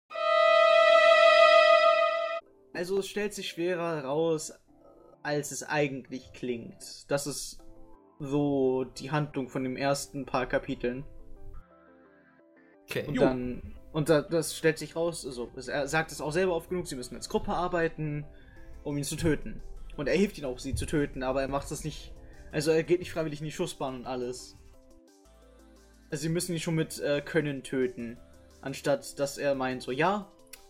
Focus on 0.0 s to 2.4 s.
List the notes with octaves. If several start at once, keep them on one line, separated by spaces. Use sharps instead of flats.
D#5 E5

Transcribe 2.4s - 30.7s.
also es stellt sich schwerer raus, als es eigentlich klingt. Das ist so die Handlung von den ersten paar Kapiteln. Okay. Und dann. Und da, das stellt sich raus, also er sagt es auch selber oft genug, sie müssen als Gruppe arbeiten, um ihn zu töten. Und er hilft ihnen auch, sie zu töten, aber er macht das nicht. Also er geht nicht freiwillig in die Schussbahn und alles. Also sie müssen ihn schon mit äh, Können töten. Anstatt dass er meint, so, ja,